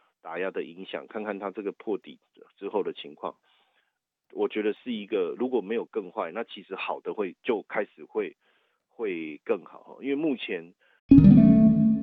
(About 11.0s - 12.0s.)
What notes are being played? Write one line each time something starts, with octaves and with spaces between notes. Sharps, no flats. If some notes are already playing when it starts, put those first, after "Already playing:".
C#4
D#3
G3
B3
A3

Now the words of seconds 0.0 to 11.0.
打压的影响，看看它这个破底之后的情况。我觉得是一个如果没有更坏，那其实好的会就开始会会更好，因为目前